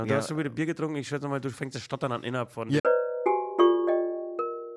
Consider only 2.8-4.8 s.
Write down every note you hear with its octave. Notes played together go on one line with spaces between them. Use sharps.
B4 C5 D5 D#5 A#5
F#4 G4 G#5
F4 G4 A4 D5 C#6
D5 D#5 G5
A#4